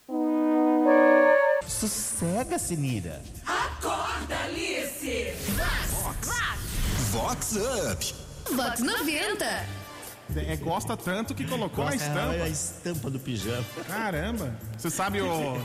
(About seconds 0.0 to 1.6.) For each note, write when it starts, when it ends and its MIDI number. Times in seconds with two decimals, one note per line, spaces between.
0.11 1.31 59
0.11 1.31 63
0.85 1.59 73
0.85 1.59 74
0.85 1.59 82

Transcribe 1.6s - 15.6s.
Sossega, Sinira. Acorda, Alice. Vox Up. Vox 90. É, gosta tanto que colocou na Gosta- estampa. É a estampa do pijama. Caramba. Você sabe o.